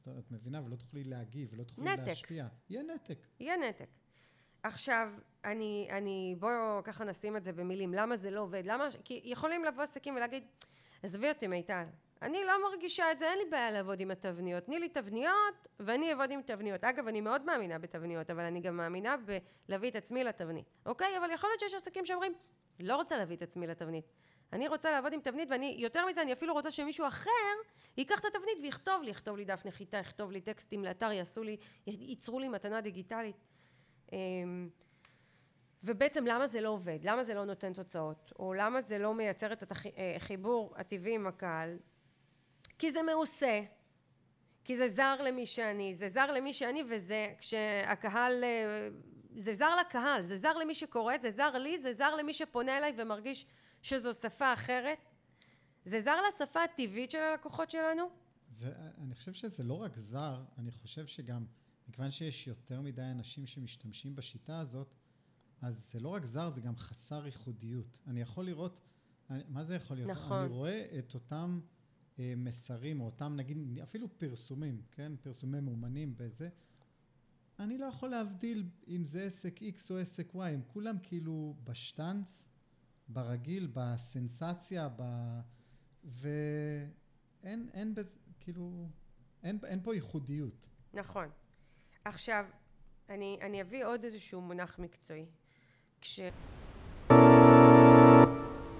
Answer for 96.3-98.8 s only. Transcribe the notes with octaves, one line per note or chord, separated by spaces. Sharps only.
B2 C#4 E4 A4 A#4 D5